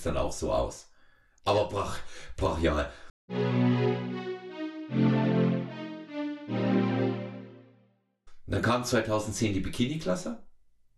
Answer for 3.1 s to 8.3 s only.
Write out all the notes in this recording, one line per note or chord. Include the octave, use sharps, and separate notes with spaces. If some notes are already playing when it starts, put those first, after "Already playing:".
B2 F#3 B3 G#4
G#4
F#4
D#4
C3 F3 A3 D4
D#4
D4
A#2 G3 C4 D#4